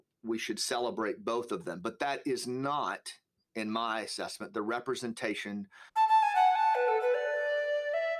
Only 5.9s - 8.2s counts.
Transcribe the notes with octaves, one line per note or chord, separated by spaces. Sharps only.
A5
A5
G#5
F#5
A5
B4
A4
B4
D5
E5